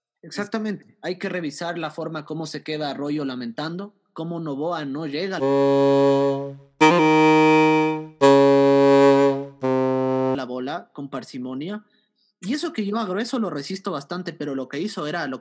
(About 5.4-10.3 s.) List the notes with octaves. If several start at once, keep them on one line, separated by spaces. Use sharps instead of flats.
C#3
D#3
F3
D#3
C#3
C3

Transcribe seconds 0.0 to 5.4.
Exactamente. Hay que revisar la forma como se queda Arroyo lamentando, cómo Novoa no llega a